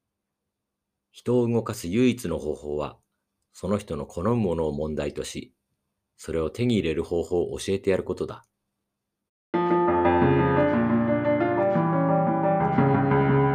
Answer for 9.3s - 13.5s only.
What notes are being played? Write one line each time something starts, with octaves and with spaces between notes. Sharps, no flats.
F3
F3
F2
F2
C#3
F3
D4
A#2
A#2
D4
D4
F4
G3
E3
C#4
G3
E3
G3
C#2
C#3
C#3
C#2
C#3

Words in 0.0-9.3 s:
人を動かす唯一の方法は、その人の好むものを問題とし、それを手に入れる方法を教えてやることだ。